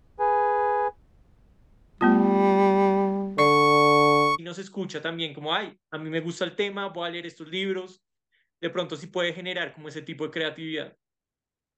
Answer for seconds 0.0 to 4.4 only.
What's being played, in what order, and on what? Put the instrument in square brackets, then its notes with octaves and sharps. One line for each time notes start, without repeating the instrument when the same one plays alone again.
[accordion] G#4 B4 G#5
[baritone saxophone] G3 [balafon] A3 B3 F4
[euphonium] D3 [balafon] D5 [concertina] C#6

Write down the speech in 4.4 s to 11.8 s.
y no se escucha también como, ay, a mí me gusta el tema, voy a leer estos libros, de pronto sí puede generar como ese tipo de creatividad?